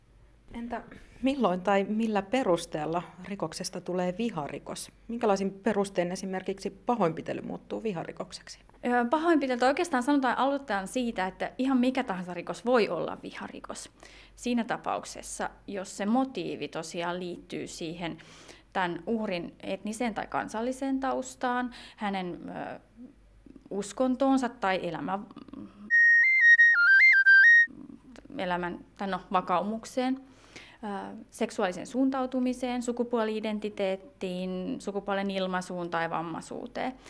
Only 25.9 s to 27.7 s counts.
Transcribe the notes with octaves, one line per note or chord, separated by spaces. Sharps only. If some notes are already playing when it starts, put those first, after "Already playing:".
Already playing: A#6
C7
A#6
A#6
F6
G6
C7
G6
G6
A#6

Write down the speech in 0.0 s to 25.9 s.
Entä milloin tai millä perusteella rikoksesta tulee viharikos? Minkälaisin perustein esimerkiksi pahoinpitely muuttuu viharikokseksi? Pahoinpiteltä oikeastaan sanotaan aloitetaan siitä, että ihan mikä tahansa rikos voi olla viharikos. Siinä tapauksessa, jos se motiivi tosiaan liittyy siihen tämän uhrin etniseen tai kansalliseen taustaan, hänen uskontoonsa tai elämä,